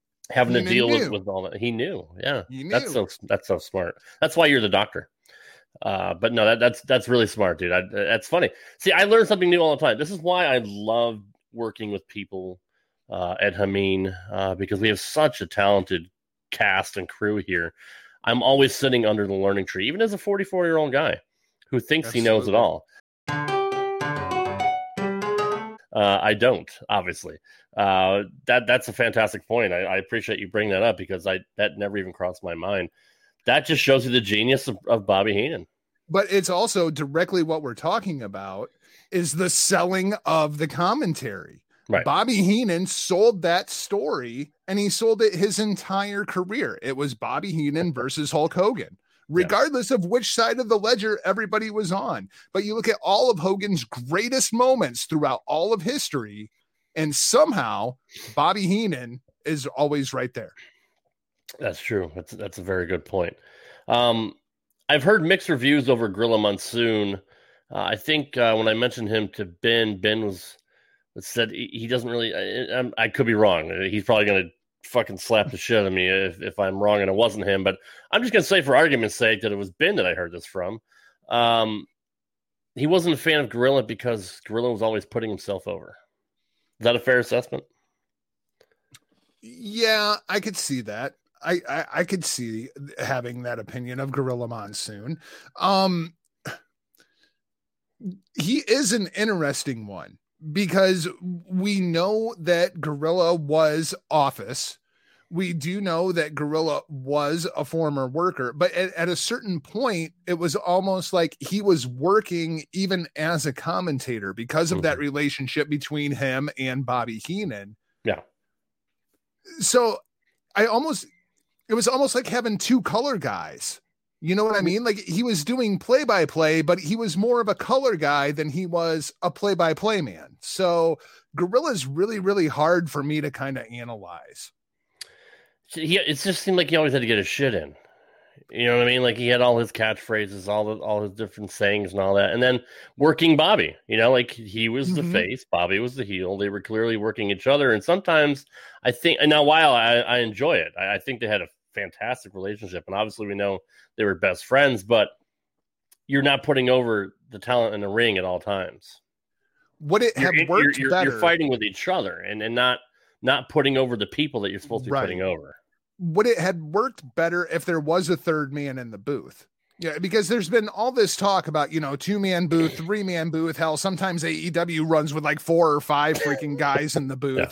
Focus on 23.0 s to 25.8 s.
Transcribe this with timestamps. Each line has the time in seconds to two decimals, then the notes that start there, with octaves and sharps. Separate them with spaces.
23.28 D3
23.48 G4
23.72 G4
24.01 D3
24.16 F#2
24.31 F#4
24.45 G2
24.60 F#5
24.97 G3
25.22 G#3
25.38 G#3
25.52 A3